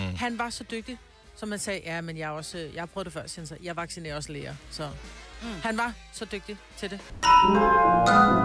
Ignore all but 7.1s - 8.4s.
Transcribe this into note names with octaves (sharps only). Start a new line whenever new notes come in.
A#5 B5 E6 F#6 A#6 D#7
F#3 G#3 G4
A4 C5 F5 G#5
A#2 F3 D5
G#3 B3 D#6 F6 F#6
A2 C3 F#3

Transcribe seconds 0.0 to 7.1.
Han var så dygtig, så man sagde, ja, men jeg, er også, jeg har prøvet det før, siger. Jeg vaccinerer også læger, så Mm. Han var så dygtig til det.